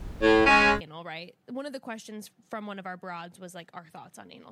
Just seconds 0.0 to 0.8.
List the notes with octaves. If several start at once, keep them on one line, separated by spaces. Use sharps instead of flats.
A2
G#3 C#4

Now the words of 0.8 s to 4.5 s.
anal, right? One of the questions from one of our broads was like our thoughts on anal